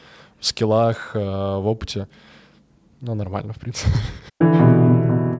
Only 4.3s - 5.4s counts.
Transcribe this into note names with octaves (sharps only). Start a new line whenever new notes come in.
D3 E3
B2
C3
B2
B2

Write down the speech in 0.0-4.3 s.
в скиллах, а, в опыте. Ну, нормально, в принципе.